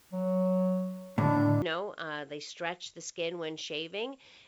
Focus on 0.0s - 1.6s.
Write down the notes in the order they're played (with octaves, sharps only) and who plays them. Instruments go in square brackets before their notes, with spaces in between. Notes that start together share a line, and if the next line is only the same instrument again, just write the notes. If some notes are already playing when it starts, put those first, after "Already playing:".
[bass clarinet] F#3
[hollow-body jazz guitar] A2 [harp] D3 D#3 [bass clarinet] D4